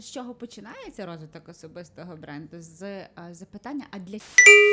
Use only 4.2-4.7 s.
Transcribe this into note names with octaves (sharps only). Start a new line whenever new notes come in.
B6
G#4 D7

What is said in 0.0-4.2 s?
з чого починається розвиток особистого бренду? З е, запитання, а для